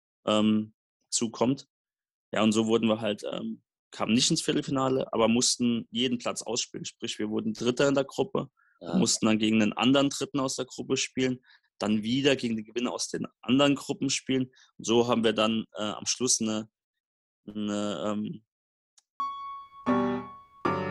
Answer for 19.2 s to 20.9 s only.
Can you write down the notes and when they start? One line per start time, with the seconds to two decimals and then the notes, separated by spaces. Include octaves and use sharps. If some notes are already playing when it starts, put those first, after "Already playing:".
Already playing: C#6
19.86 E2 B2 G3 C#6
20.65 G2 D3 F#3 D6